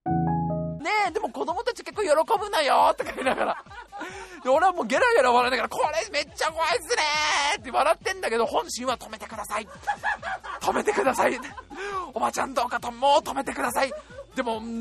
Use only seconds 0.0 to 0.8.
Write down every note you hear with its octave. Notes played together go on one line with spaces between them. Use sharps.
E2 C#3 E3 F#5
G#5
D#5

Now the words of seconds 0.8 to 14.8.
ねでも子供たち結構喜ぶなよとか言いながら。で俺はもうゲラゲラ笑いながらこれめっちゃ怖いっすねって笑ってんだけど本心は止めてください。止めてください。おばちゃんどうかともう止めてください。でも、